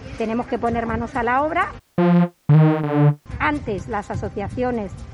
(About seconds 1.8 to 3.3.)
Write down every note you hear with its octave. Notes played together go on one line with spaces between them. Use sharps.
F3
D3
D#3
D3